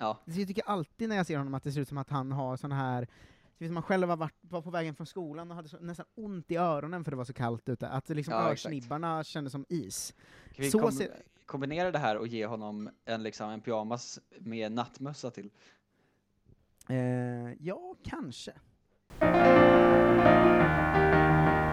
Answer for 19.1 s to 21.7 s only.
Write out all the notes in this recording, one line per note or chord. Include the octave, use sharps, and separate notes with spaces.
A#1 D#4
F4
A#2
C4
A#1 D4
A#2
A#1
A#2
F4
A#1 D#4
A#2 F4
D#2
D#3
D#2 G4
D#3
D#2
D#3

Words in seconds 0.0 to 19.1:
Ja. Jag tycker alltid när jag ser honom att det ser ut som att han har såna här det som man själv varit, var på vägen från skolan och hade så, nästan ont i öronen för det var så kallt ute, att liksom Ja, exakt. örsnibbarna kändes som is. Kan vi Så kom ser- kombinera det här och ge honom en, liksom, en pyjamas med nattmössa till? Eh, ja, kanske.